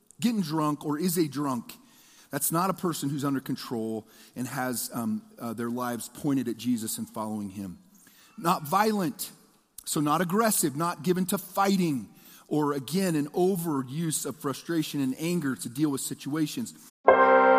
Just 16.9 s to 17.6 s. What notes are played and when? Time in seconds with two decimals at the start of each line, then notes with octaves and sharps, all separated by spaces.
17.08 G3 C4 G4 A#4 C5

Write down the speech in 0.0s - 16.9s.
getting drunk, or is a drunk that's not a person who's under control and has um, uh, their lives pointed at Jesus and following him. Not violent, so not aggressive, not given to fighting or again, an overuse of frustration and anger to deal with situations.